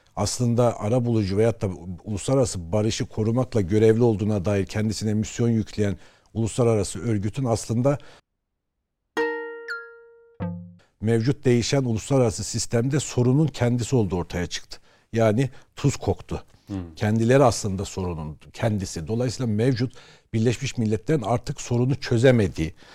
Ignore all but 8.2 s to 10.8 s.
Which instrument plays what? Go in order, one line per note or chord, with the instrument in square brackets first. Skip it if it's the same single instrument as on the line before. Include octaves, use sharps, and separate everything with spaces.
[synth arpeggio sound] D#4 A5 [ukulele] A#4
[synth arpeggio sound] F6 G#6
G2 F3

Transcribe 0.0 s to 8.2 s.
aslında ara bulucu veyahut da uluslararası barışı korumakla görevli olduğuna dair kendisine misyon yükleyen uluslararası örgütün aslında